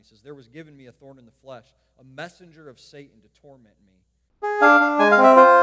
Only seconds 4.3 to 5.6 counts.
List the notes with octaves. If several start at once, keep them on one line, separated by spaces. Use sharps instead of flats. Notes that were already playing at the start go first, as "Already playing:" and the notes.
G#4
D4 F5
D4
G#3 G#5
F5
C4
E5
F4 C5